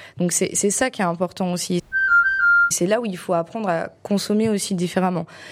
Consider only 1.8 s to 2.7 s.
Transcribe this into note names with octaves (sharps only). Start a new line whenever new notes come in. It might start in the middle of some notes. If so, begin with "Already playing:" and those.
G6
F6
G6
F6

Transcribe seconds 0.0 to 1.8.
Donc c'est ça qui est important aussi.